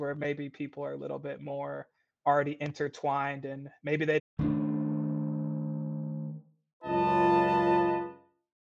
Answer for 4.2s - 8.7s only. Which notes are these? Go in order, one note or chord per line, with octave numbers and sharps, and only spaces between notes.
D#3 A3 C#4 D4
C#2 F#2 F4 B4 D#5 A5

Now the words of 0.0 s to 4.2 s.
where maybe people are a little bit more already intertwined and maybe they